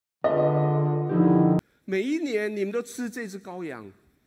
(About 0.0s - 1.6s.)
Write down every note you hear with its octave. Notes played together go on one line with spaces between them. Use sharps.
D3 F4 G#4 B4 D#5
D3 D#3 F3 D#4 E4 G4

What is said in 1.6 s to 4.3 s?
每一年你们都吃这只羔羊，